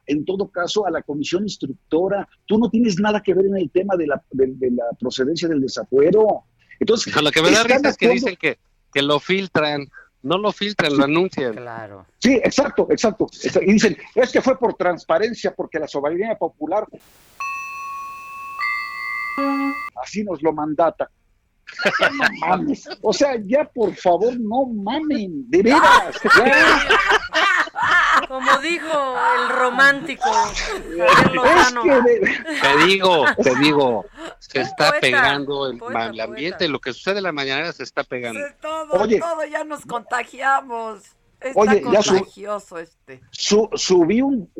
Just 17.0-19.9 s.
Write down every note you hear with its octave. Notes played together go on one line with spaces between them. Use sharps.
C#6 E7
D6 B6 C7
C#4 D6